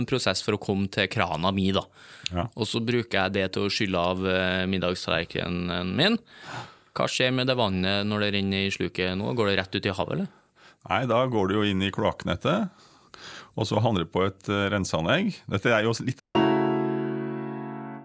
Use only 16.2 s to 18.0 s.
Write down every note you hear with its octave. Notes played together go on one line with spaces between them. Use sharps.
C#3 A3 E4 F#4 A#5 F7